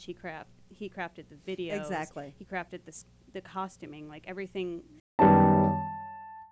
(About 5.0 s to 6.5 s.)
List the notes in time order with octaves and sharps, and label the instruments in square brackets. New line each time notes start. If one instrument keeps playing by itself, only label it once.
[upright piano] F#2 D#3 G3 B3 [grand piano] A5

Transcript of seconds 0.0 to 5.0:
He craft he crafted the video. Exactly. He crafted the the costuming. Like everything